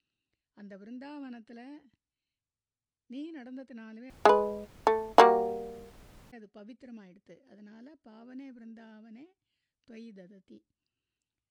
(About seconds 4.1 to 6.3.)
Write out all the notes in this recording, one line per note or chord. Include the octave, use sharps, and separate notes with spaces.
G#3 B4
A3
G3 A#3 F#4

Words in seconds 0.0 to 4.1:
அந்த பிருந்தாவனத்தில் நீ நடந்ததுனாலவே